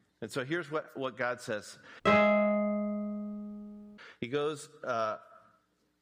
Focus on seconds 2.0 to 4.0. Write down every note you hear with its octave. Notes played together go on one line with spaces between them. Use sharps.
G#3 E5